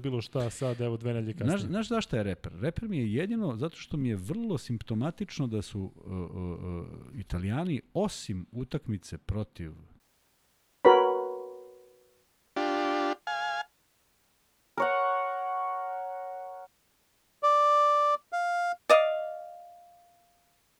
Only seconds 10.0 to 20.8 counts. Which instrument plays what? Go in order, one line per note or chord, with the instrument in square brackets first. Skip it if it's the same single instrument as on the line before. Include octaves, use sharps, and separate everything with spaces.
[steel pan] F#4 A#4 B4 C#5 B5
[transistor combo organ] D4 F4 G4
F5 G#5
[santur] A#4 C#5 F#5
[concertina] D5
F5
[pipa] D5 D#5 F5